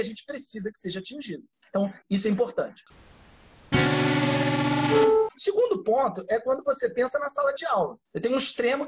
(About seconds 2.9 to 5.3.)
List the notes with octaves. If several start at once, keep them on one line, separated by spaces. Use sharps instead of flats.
B2 D3 D#3 C#4 D4 F#4 C5 C#5
G#4 A4 C5 A5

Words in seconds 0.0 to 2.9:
a gente precisa que seja atingido. Então, isso é importante.